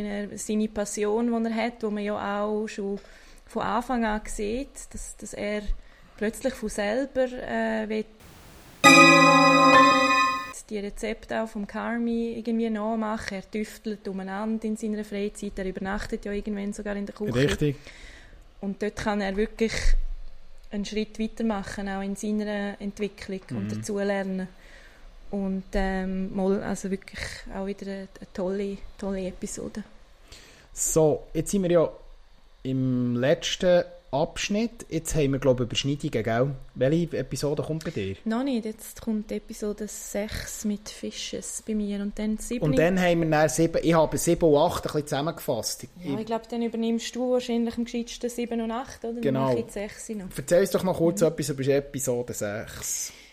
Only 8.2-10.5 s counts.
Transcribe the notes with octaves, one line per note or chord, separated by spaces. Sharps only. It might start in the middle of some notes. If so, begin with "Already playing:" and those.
E3 C4 C#4 G#5 D#6 B6 D7 D#7
C6 A6